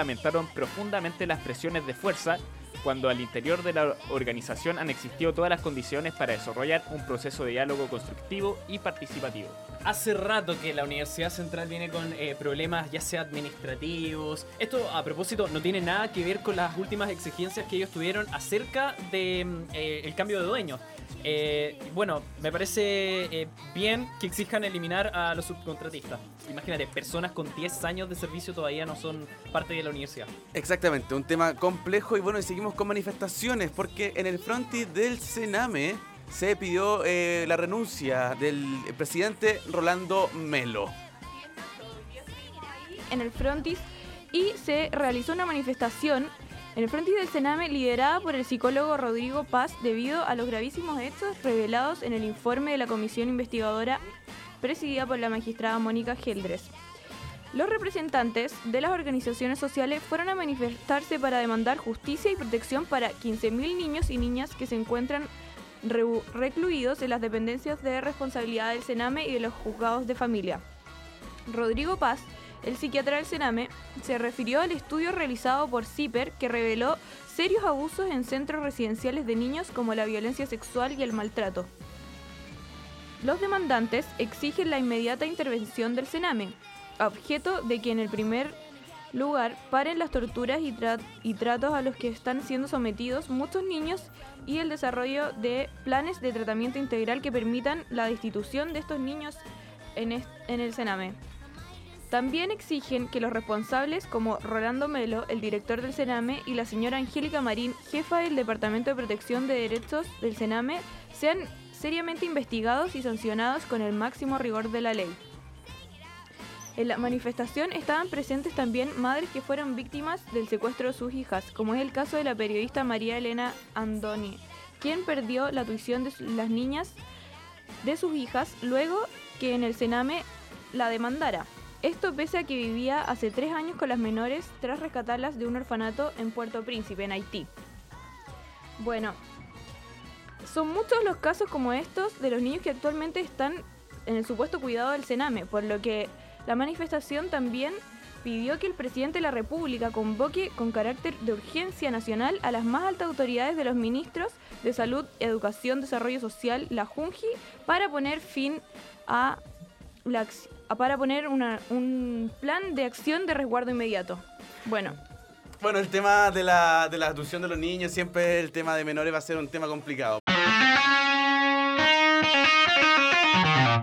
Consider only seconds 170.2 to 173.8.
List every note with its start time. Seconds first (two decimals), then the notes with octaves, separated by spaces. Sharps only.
170.29 F#3
170.35 F3
170.46 A3
170.61 C4
170.75 C#4
171.79 D#4
172.24 D#4
172.34 C#4
172.44 D#4
172.68 F4
172.77 C#4
172.82 D#4
172.98 C#4
173.12 F4
173.23 D#4
173.34 F#3
173.45 D#3
173.56 C3
173.65 A#2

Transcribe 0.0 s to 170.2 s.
lamentaron profundamente las presiones de fuerza cuando al interior de la organización han existido todas las condiciones para desarrollar un proceso de diálogo constructivo y participativo. Hace rato que la Universidad Central viene con eh, problemas ya sea administrativos. Esto a propósito no tiene nada que ver con las últimas exigencias que ellos tuvieron acerca del cambio de dueños. Eh, bueno, me parece eh, bien que exijan eliminar a los subcontratistas. Imagínate, personas con 10 años de servicio todavía no son parte de la universidad. Exactamente, un tema complejo y bueno, y seguimos con manifestaciones porque en el frontis del Sename se pidió eh, la renuncia del presidente Rolando Melo. en el frontis y se realizó una manifestación en el frontis del Sename liderada por el psicólogo Rodrigo Paz debido a los gravísimos hechos revelados en el informe de la comisión investigadora presidida por la magistrada Mónica Geldres. Los representantes de las organizaciones sociales fueron a manifestarse para demandar justicia y protección para 15.000 niños y niñas que se encuentran recluidos en las dependencias de responsabilidad del Sename y de los juzgados de familia. Rodrigo Paz, el psiquiatra del Sename, se refirió al estudio realizado por CIPER que reveló serios abusos en centros residenciales de niños como la violencia sexual y el maltrato. Los demandantes exigen la inmediata intervención del Sename, objeto de que en el primer lugar paren las torturas y, tra- y tratos a los que están siendo sometidos muchos niños y el desarrollo de planes de tratamiento integral que permitan la destitución de estos niños en, en el Sename. También exigen que los responsables, como Rolando Melo, el director del Sename, y la señora Angélica Marín, jefa del Departamento de Protección de Derechos del Sename, sean seriamente investigados y sancionados con el máximo rigor de la ley. En la manifestación estaban presentes también madres que fueron víctimas del secuestro de sus hijas, como es el caso de la periodista María Elena Andoni, quien perdió la tuición de las niñas de sus hijas luego que en el Sename la demandara. Esto pese a que vivía hace tres años con las menores tras rescatarlas de un orfanato en Puerto Príncipe, en Haití. Bueno, son muchos los casos como estos de los niños que actualmente están en el supuesto cuidado del Sename, por lo que la manifestación también pidió que el presidente de la República convoque con carácter de urgencia nacional a las más altas autoridades de los ministros de Salud, Educación, Desarrollo Social, la JUNJI, para poner fin a la para poner una- un plan de acción de resguardo inmediato. Bueno, Bueno, el tema de la, de la adopción de los niños, siempre el tema de menores va a ser un tema complicado,